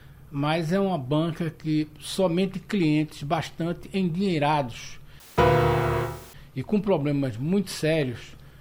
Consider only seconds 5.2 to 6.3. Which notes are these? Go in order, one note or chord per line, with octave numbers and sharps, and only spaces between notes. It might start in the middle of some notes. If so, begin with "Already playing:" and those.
D#1 D2 A#3 B4